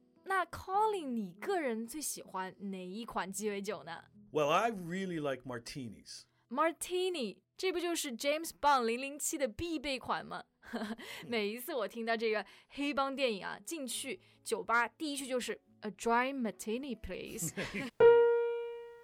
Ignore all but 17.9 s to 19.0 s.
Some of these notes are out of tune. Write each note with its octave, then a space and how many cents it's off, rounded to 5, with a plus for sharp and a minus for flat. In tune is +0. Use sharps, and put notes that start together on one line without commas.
A#4 +15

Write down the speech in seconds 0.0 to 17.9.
那 Colin，你个人最喜欢哪一款鸡尾酒呢？Well, I really like martinis. Martini，这不就是 James Bond 零零七的必备款吗？每一次我听到这个黑帮电影啊，进去酒吧第一句就是 A dry martini, please 。